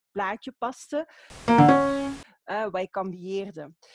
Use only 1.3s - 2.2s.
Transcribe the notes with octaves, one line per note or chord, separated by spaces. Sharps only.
A#3
D3
C#4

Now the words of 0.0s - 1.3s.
plaatje paste